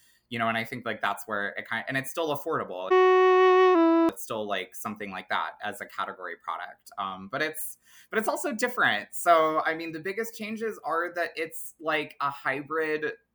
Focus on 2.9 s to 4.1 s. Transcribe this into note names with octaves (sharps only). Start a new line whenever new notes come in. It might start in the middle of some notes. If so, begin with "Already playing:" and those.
Already playing: F#4
E4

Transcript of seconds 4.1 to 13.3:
It's still like something like that as a category product. Um but it's but it's also different. So i mean the biggest changes are that it's like a hybrid